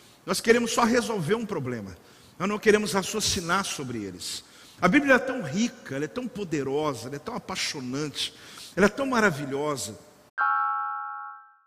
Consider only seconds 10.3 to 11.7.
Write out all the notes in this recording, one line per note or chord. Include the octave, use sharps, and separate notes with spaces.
G#5 C#6 E6 F6 G6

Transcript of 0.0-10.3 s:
Nós queremos só resolver um problema, nós não queremos raciocinar sobre eles. A Bíblia é tão rica, ela é tão poderosa, ela é tão apaixonante, ela é tão maravilhosa.